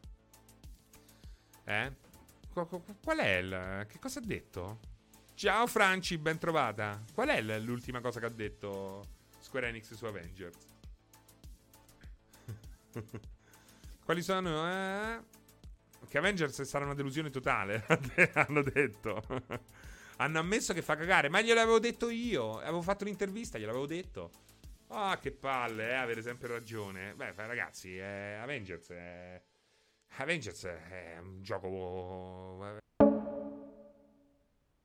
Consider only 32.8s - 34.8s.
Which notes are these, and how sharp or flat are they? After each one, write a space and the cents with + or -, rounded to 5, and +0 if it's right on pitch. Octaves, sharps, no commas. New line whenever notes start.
A3 -40 C#4 +25 D5 -10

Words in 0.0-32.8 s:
Eh? Qual è il... Che cosa ha detto? Ciao Franci, ben trovata. Qual è l'ultima cosa che ha detto Square Enix su Avengers? Quali sono? Eh? Che Avengers sarà una delusione totale. hanno detto. hanno ammesso che fa cagare. Ma gliel'avevo detto io. Avevo fatto l'intervista, gliel'avevo detto. Ah, oh, che palle, eh, avere sempre ragione. Beh, ragazzi, eh, Avengers è. Avengers è un gioco